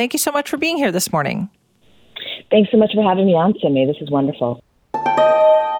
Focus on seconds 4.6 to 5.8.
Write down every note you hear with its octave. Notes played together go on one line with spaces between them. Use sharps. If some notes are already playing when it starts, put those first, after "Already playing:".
A5
G5
D#5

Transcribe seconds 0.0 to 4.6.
Thank you so much for being here this morning. Thanks so much for having me on, Simi. This is wonderful.